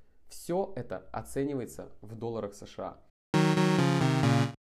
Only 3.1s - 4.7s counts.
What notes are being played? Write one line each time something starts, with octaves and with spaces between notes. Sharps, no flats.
D#3 F#3
D#3 F#3
C#3 F3
C3 D#3
A#2 C#3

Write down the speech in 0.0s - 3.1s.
все это оценивается в долларах США.